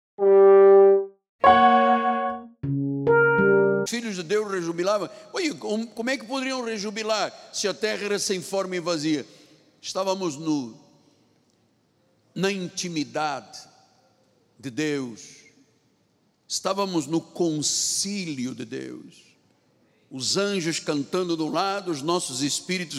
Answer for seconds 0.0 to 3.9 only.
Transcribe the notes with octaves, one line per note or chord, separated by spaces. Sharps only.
G3 G4
A#3 C#5 F#5
C#3
A#4
G3